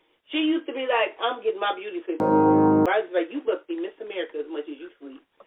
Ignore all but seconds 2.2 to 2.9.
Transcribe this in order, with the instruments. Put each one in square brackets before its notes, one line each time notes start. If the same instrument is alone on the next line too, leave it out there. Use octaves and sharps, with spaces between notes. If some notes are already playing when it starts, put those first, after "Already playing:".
Already playing: [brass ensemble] G#2 D#3 F#3 C4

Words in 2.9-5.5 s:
I was like, you must be Miss America as much as you sleep.